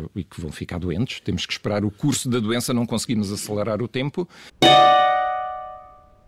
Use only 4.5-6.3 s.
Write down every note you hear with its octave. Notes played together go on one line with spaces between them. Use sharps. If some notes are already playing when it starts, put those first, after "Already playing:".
D5 D#5 F#5